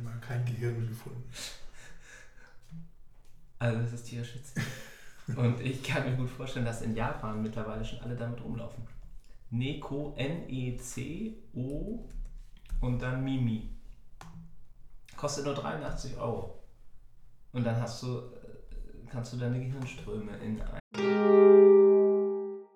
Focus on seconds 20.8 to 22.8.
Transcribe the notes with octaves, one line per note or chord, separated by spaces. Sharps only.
G#3 G4 A#4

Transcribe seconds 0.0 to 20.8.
Immer kein Gehirn gefunden. Also das ist Tierschützen. Und ich kann mir gut vorstellen, dass in Japan mittlerweile schon alle damit rumlaufen. Neko, N-E-C-O und dann Mimi. Kostet nur 83 Euro. Und dann hast du, äh, kannst du deine Gehirnströme in,